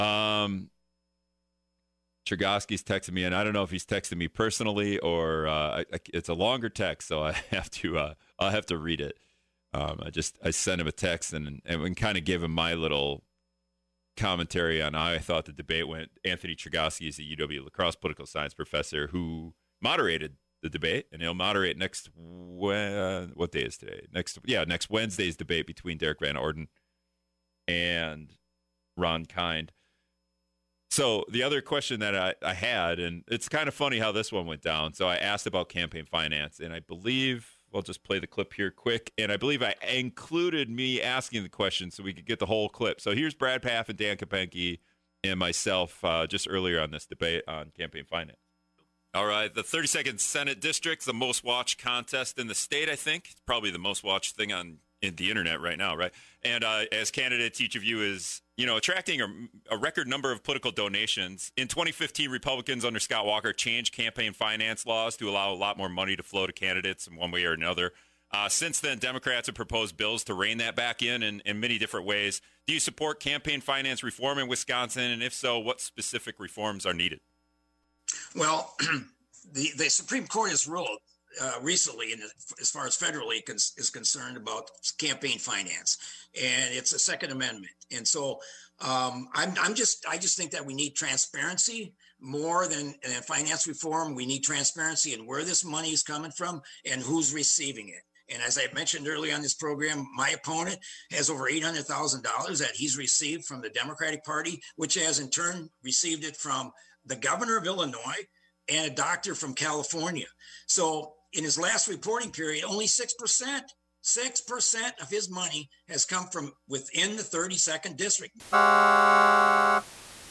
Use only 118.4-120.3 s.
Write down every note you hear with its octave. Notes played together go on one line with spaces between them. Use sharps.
G#3 G4 C#5 F5 F#5 E6